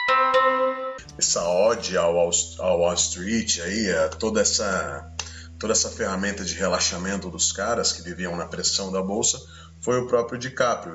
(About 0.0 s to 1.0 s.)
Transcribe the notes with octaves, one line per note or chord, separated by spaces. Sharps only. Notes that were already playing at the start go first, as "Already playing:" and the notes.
Already playing: B5
C4
C4